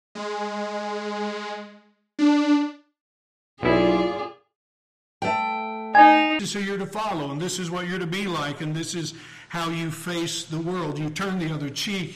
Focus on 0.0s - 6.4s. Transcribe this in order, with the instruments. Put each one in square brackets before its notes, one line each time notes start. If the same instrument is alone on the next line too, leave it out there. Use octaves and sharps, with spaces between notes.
[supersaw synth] G#3
D4
[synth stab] B1 E4 [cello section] F4 D5 [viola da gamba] G#4
[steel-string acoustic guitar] A3 G5
[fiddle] D#4 [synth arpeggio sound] G#5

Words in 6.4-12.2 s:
is who you're to follow, and this is what you're to be like, and this is how you face the world. You turn the other cheek,